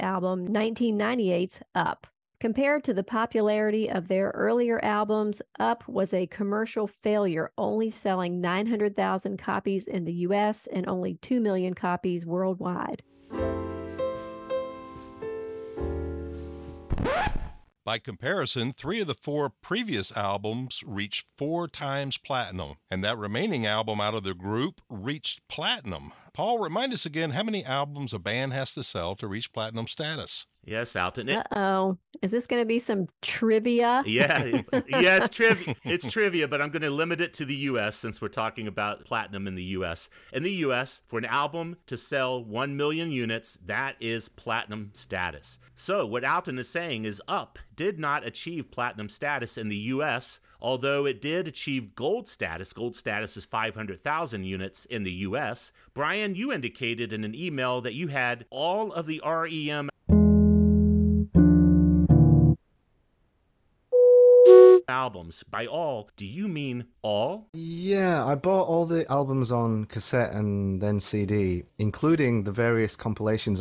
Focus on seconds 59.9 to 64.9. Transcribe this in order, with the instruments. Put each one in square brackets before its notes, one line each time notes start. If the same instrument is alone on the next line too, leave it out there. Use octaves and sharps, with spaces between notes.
[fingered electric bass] E2 G#3
D#2 F3 G3 D4
D#2 A#2 D3 E3
[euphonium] B4
[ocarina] F#4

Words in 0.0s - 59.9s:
album, 1998's Up. Compared to the popularity of their earlier albums, Up was a commercial failure, only selling 900,000 copies in the US and only 2 million copies worldwide. By comparison, three of the four previous albums reached four times platinum, and that remaining album out of the group reached platinum. Paul, remind us again how many albums a band has to sell to reach platinum status. Yes, Alton. Uh oh. Is this going to be some trivia? Yeah, yeah, it's trivia. It's trivia, but I'm going to limit it to the U.S. since we're talking about platinum in the U.S. In the U.S., for an album to sell one million units, that is platinum status. So what Alton is saying is, Up did not achieve platinum status in the U.S. Although it did achieve gold status, gold status is 500,000 units in the US, Bryan You indicated in an email that you had all of the REM